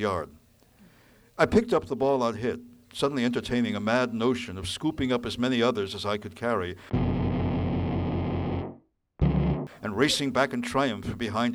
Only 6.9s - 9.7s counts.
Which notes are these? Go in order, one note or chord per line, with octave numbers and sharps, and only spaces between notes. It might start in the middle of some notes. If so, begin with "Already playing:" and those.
F#1 F2 B2
C#2 D3 F3 F#3